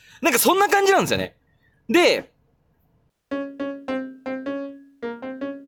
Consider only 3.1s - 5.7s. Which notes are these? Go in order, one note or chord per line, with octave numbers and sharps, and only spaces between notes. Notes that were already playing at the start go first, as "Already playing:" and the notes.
C#4
C#4
C4
C4
C#4
A#3
C4
C#4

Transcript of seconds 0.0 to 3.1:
なんかそんな感じなんですよね。で、